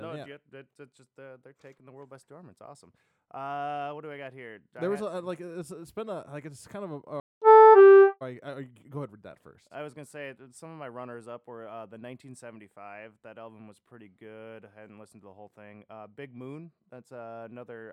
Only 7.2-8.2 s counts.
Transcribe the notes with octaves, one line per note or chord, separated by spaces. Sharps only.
A4
G4